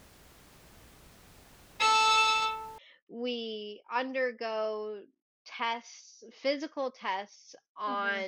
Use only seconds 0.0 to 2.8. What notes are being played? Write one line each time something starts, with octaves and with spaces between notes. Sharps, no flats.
A4 E6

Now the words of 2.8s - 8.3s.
we undergo tests physical tests Mhm.